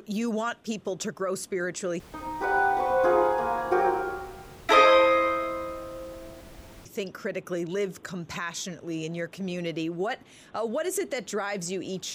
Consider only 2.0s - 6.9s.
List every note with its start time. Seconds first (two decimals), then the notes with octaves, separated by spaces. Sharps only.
2.14 D#4
2.41 G4 B4 D5 F#5
2.77 B4 C5 C#6
3.03 D#4 F4 G#4
3.38 A#3
3.71 F#3 F#4 G4 A#4
4.69 E4 A4 C5 D#5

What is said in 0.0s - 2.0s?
you want people to grow spiritually,